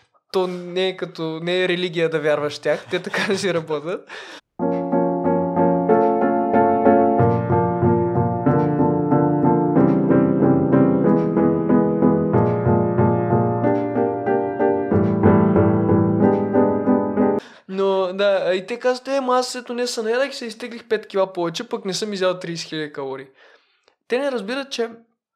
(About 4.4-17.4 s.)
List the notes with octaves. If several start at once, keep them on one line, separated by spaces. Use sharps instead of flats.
F3 A#3 C#4
F3 A#3 C#4
F3 A#3 C#4
F3 A#3 C#4
A3 C#4 F4 A4
A3 C#4 F4 A4
A3 C#4 F4 A4
A3 C#4 F4 A4
A#2 F3 A#3
A#2 F3 A#3
A#2 F3 A#3
A#2 F3 A#3
D3 F3 A#3
D3 F3 A#3
D3 F3 A#3
D3 F3 A#3
C#3 E3 G3 C4
C#3 E3 G3 C4
C#3 E3 G3 C4
C#3 E3 G3 C4
E3 G#3 B3
E3 G#3 B3
E3 G#3 B3
E3 G#3 B3
A#2 F3 G#3
A#2 F3 G#3
A#2 F3 G#3
A#2 F3 G#3
A#3 D4 G4
A#3 D4 G4
A#3 D4 G4
A#3 D4 G4
A2 E3 G3
A2 E3 G3
A2 E3 G3
A2 E3 G3
G#3 B3 D4 G4
G#3 B3 D4 G4
G#3 B3 D4 G4
G#3 B3 D4 G4